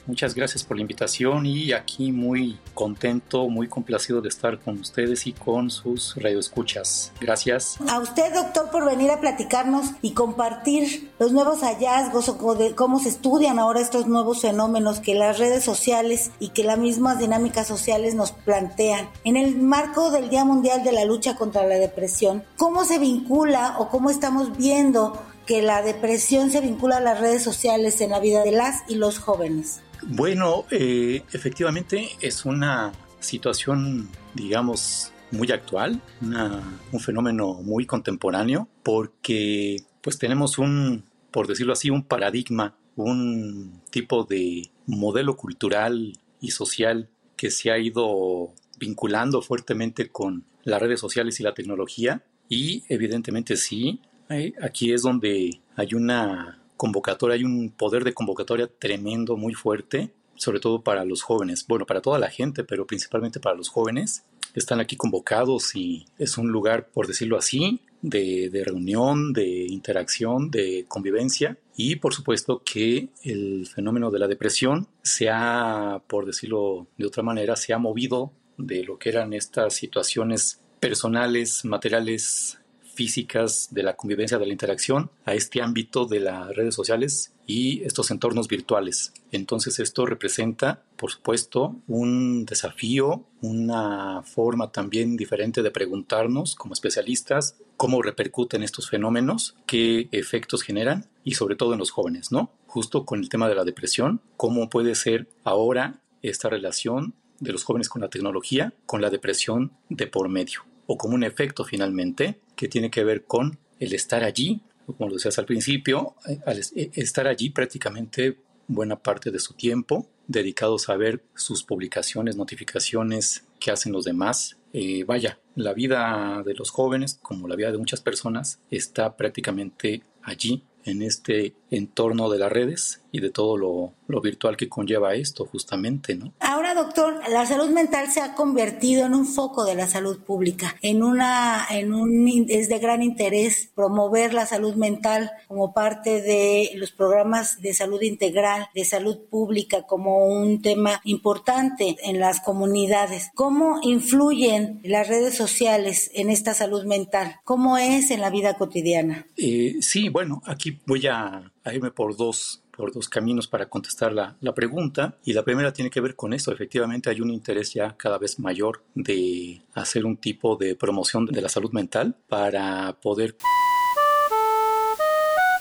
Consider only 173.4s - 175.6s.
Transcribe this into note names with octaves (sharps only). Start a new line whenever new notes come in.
B5
D5
A4
D#5
F#5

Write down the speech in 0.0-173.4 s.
Muchas gracias por la invitación y aquí muy contento, muy complacido de estar con ustedes y con sus radioescuchas. Gracias. A usted, doctor, por venir a platicarnos y compartir los nuevos hallazgos o de cómo se estudian ahora estos nuevos fenómenos que las redes sociales y que las mismas dinámicas sociales nos plantean. En el marco del Día Mundial de la Lucha contra la Depresión, ¿cómo se vincula o cómo estamos viendo que la depresión se vincula a las redes sociales en la vida de las y los jóvenes? Bueno, eh, efectivamente es una situación, digamos, muy actual, un fenómeno muy contemporáneo, porque pues tenemos un, por decirlo así, un paradigma un tipo de modelo cultural y social que se ha ido vinculando fuertemente con las redes sociales y la tecnología. Y evidentemente sí, aquí es donde hay una convocatoria, hay un poder de convocatoria tremendo, muy fuerte, sobre todo para los jóvenes, bueno, para toda la gente, pero principalmente para los jóvenes. Están aquí convocados y es un lugar, por decirlo así, de, de reunión, de interacción, de convivencia. Y por supuesto que el fenómeno de la depresión se ha, por decirlo de otra manera, se ha movido de lo que eran estas situaciones personales, materiales, físicas de la convivencia, de la interacción, a este ámbito de las redes sociales y estos entornos virtuales. Entonces esto representa, por supuesto, un desafío, una forma también diferente de preguntarnos como especialistas cómo repercuten estos fenómenos, qué efectos generan y sobre todo en los jóvenes, ¿no? Justo con el tema de la depresión, cómo puede ser ahora esta relación de los jóvenes con la tecnología, con la depresión de por medio o como un efecto finalmente que tiene que ver con el estar allí, como lo decías al principio, eh, estar allí prácticamente buena parte de su tiempo dedicados a ver sus publicaciones, notificaciones que hacen los demás. Eh, vaya, la vida de los jóvenes, como la vida de muchas personas, está prácticamente allí en este entorno de las redes y de todo lo, virtual que conlleva esto justamente, ¿no? Ahora, doctor, la salud mental se ha convertido en un foco de la salud pública, en una, en un, es de gran interés promover la salud mental como parte de los programas de salud integral, de salud pública, como un tema importante en las comunidades. ¿Cómo influyen las redes sociales en esta salud mental? ¿Cómo es en la vida cotidiana? Eh, sí, bueno, aquí voy a irme por dos por dos caminos para contestar la, la, pregunta. Y la primera tiene que ver con esto. Efectivamente hay un interés ya cada vez mayor de hacer un tipo de promoción de la salud mental para poder